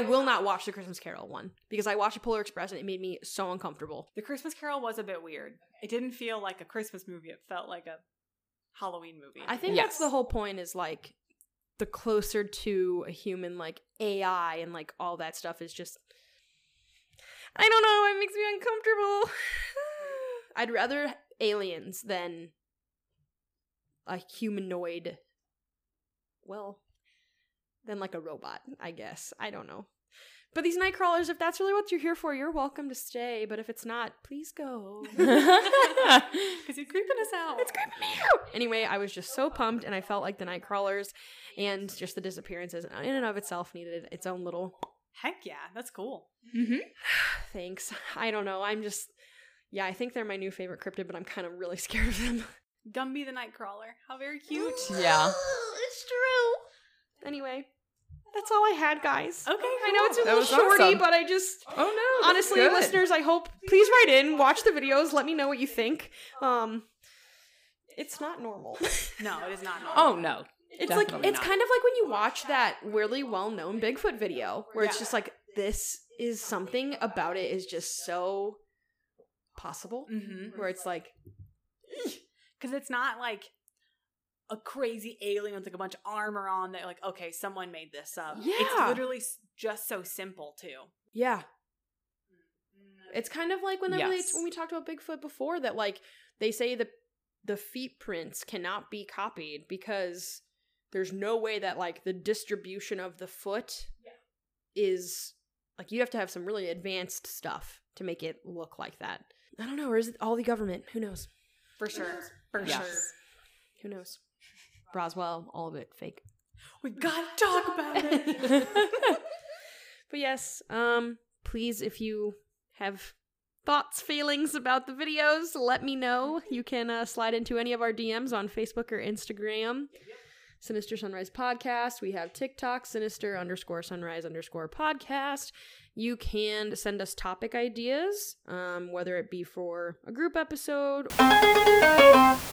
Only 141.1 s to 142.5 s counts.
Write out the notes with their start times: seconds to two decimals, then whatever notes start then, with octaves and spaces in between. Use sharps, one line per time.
141.19 C4 C5
141.31 G#4
141.42 G#4
141.55 G#4
141.66 G#4
141.82 D#4 D#5
141.98 C#4 C#5
142.13 C4 C5